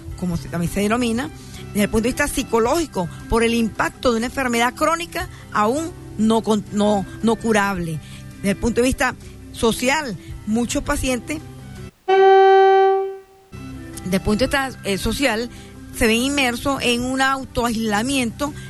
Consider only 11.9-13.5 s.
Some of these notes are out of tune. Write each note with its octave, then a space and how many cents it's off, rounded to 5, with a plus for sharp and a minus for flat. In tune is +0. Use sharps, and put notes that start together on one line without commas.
G4 -25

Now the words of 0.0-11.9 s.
como también se denomina, desde el punto de vista psicológico, por el impacto de una enfermedad crónica aún no, no, no curable. Desde el punto de vista social, muchos pacientes,